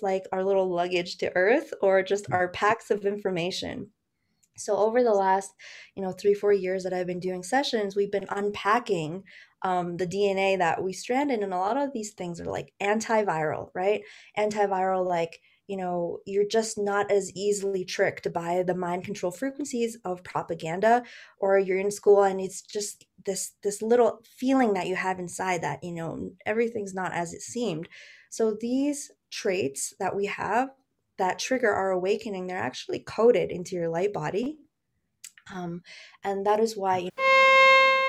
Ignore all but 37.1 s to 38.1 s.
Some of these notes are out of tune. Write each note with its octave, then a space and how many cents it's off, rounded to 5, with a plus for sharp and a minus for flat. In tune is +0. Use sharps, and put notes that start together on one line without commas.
C5 +30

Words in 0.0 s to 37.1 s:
like our little luggage to Earth or just our packs of information. So over the last, you know, three four years that I've been doing sessions, we've been unpacking um, the DNA that we stranded, and a lot of these things are like antiviral, right? Antiviral, like you know you're just not as easily tricked by the mind control frequencies of propaganda or you're in school and it's just this this little feeling that you have inside that you know everything's not as it seemed. So these traits that we have that trigger our awakening they're actually coded into your light body um, and that is why you